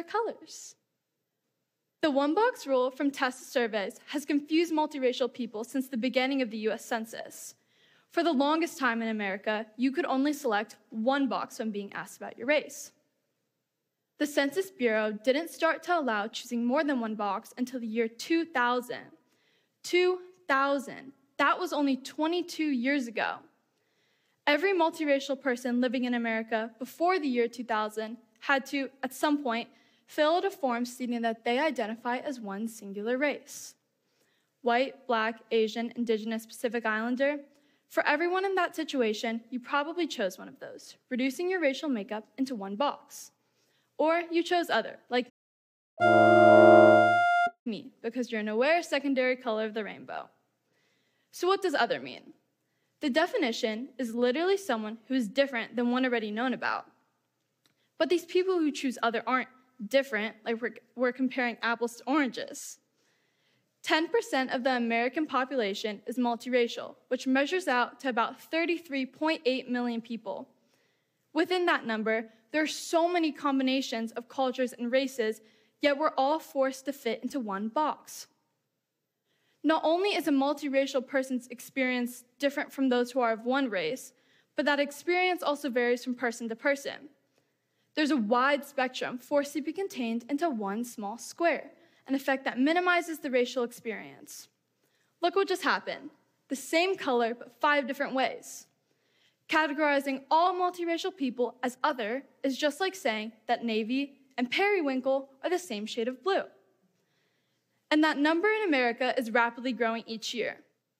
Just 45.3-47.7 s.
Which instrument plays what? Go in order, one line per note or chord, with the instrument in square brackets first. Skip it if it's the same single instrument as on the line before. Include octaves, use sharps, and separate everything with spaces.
[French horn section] A2 F4 D#5 [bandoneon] F5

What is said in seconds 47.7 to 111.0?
me, because you're an aware secondary color of the rainbow. So, what does other mean? The definition is literally someone who is different than one already known about. But these people who choose other aren't different, like we're, we're comparing apples to oranges. 10% of the American population is multiracial, which measures out to about 33.8 million people. Within that number, there are so many combinations of cultures and races, yet we're all forced to fit into one box. Not only is a multiracial person's experience different from those who are of one race, but that experience also varies from person to person. There's a wide spectrum forced to be contained into one small square, an effect that minimizes the racial experience. Look what just happened the same color, but five different ways. Categorizing all multiracial people as other is just like saying that navy and periwinkle are the same shade of blue. And that number in America is rapidly growing each year.